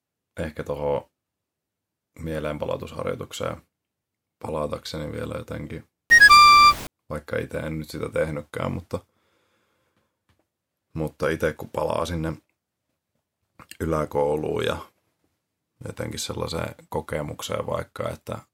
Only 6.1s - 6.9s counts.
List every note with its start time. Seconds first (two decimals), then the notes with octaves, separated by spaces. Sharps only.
6.11 A#6
6.20 G#6
6.30 D6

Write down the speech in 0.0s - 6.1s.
Ehkä tuohon mieleenpalautusharjoitukseen palatakseni vielä jotenkin,